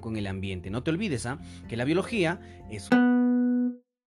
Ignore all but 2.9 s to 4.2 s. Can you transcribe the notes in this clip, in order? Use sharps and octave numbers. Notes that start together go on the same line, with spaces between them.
B3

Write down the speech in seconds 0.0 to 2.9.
con el ambiente. No te olvides ¿ah? que la biología es